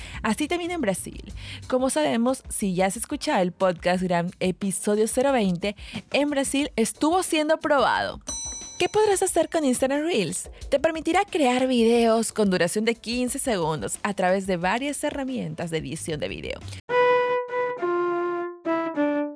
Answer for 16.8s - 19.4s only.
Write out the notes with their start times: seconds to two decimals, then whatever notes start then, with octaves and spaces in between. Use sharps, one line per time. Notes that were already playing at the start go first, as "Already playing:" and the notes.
16.90 B4
17.49 B4
17.79 F4
18.66 E4
18.96 D4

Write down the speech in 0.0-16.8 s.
Así también en Brasil. Como sabemos, si ya has escuchado el podcast Gran episodio 020, en Brasil estuvo siendo probado. ¿Qué podrás hacer con Instagram Reels? Te permitirá crear videos con duración de 15 segundos a través de varias herramientas de edición de video,